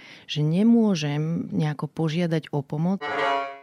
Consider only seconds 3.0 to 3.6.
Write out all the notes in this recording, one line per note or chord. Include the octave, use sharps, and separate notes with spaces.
D3
G#2
C#3
D3
C#3